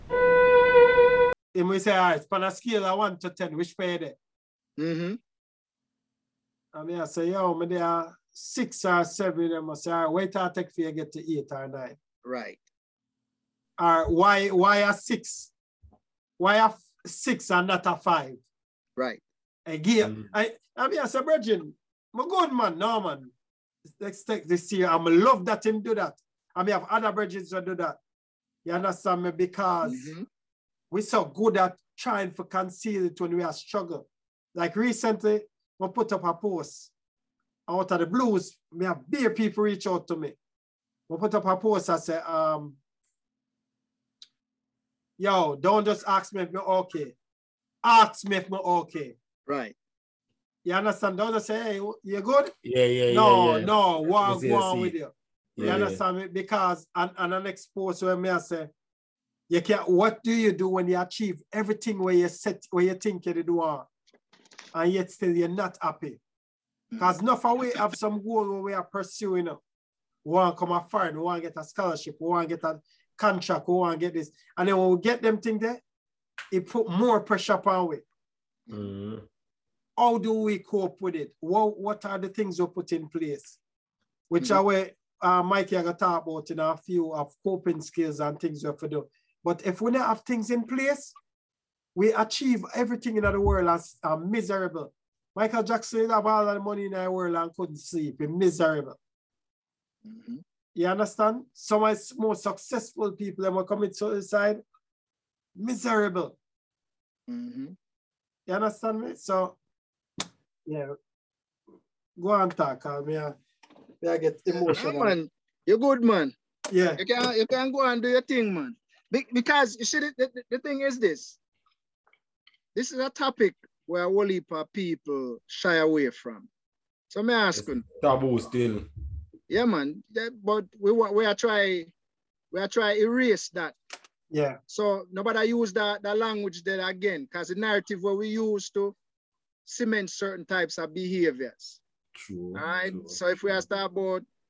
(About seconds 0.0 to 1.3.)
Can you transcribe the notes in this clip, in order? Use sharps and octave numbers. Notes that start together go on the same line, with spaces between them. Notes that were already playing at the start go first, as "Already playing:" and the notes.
B4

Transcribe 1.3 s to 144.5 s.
Him we say, all right, on a scale of one to 10, which pay there? Mm-hmm. I mean, I say, yo, me there are six or seven, them I say, all right, wait till I take for you get to eight or nine. Right. Or why, why a six? Why a f- six and not a five? Right. Again, Mhm. I, I mean, I say, Bridget, I'm a good man, no man. Let's take this year. I'm love that him do that. I mean, I have other bridges that do that. You understand me? Because Mhm. we're so good at trying to conceal it when we are struggle. Like recently, we put up a post out of the blues. Me have beer people reach out to me. We put up a post I say, um, yo, don't just ask me if me okay. Ask me if me okay. Right. You understand? Don't just say, hey, you good? Yeah, yeah, yeah. no, yeah. no, what Yes, yes, go on see. with you? You Yeah, yeah. understand me? Because and, and an expose where me I say, you can what do you do when you achieve everything where you set where you think you do want, and yet still you're not happy? Because enough of we have some goal where we are pursuing. uh, We want to come a foreign, we want to get a scholarship, we want to get a contract, we want to get this. And then when we get them things there, it put more pressure upon we. Mhm. How do we cope with it? What, what are the things we put in place? Which Mhm. are where uh, Mikey I got to talk about in a few of coping skills and things we have to do. But if we don't have things in place, we achieve everything in the world as uh, miserable. Michael Jackson have all the money in the world and couldn't sleep. He miserable. Mhm. You understand? Some of the most successful people that will commit suicide, miserable. Mhm. You understand me? So, yeah. Go on, talk, I, me I get Yeah, emotional. man. You're good, man. Yeah. You can you can go and do your thing, man. Be- because you see, the, the, the thing is this. This is a topic where a whole heap of people shy away from. So me ask you, Taboo still. yeah, man. yeah, but we wa- we are try we are try erase that Yeah. So nobody use that, that language there again, because the narrative where we used to cement certain types of behaviors. True. All right. true. So if we are talking about